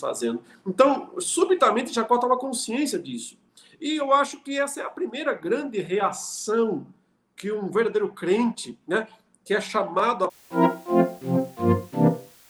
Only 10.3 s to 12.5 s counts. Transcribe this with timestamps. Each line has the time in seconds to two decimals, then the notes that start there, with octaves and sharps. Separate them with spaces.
10.53 F3 C4 E4 A#4
10.88 F3 A3 C4 F4
11.24 C3 F3 C4
11.59 G2 F3 A#3 F4
11.94 C3 E3 A#3 D4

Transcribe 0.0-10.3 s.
fazendo. Então, subitamente, Jacó toma consciência disso. E eu acho que essa é a primeira grande reação que um verdadeiro crente, né, que é chamado a